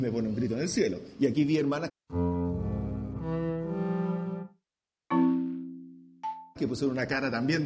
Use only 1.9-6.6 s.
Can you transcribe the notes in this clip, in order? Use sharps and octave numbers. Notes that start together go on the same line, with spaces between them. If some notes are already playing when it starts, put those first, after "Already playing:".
F2
C2 G#2
E3
F3 G3
F3 C4 E4
A5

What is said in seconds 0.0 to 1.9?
me pone un grito en el cielo. Y aquí vi hermanas